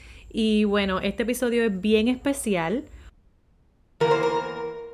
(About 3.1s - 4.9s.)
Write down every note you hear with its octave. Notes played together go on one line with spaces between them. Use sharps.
E2 E3 A#3 A#4
C5
A#4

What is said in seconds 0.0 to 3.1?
Y bueno, este episodio es bien especial